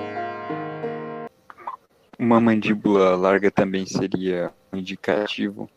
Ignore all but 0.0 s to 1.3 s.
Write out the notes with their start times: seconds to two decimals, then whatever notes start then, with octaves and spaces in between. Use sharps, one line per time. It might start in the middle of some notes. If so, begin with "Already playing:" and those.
Already playing: G#2 A#3
0.16 F4
0.49 D#3
0.83 A#3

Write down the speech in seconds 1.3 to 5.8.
uma mandíbula larga também seria um indicativo